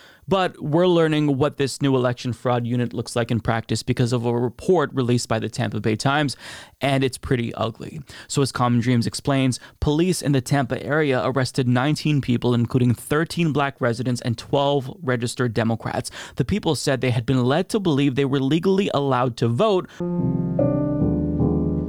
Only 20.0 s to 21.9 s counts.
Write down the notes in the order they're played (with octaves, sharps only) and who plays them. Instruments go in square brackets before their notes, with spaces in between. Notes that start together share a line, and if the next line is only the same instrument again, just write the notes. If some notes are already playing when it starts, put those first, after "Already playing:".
Already playing: [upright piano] F3
[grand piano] C2 C3 D#3
[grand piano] C2 C3 D#3 [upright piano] D4
[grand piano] D#2 D3 F3 G#3 B3
D#2 D3 F3 G#3 B3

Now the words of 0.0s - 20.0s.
But we're learning what this new election fraud unit looks like in practice because of a report released by the Tampa Bay Times, and it's pretty ugly. So, as Common Dreams explains, police in the Tampa area arrested 19 people, including 13 black residents and 12 registered Democrats. The people said they had been led to believe they were legally allowed to vote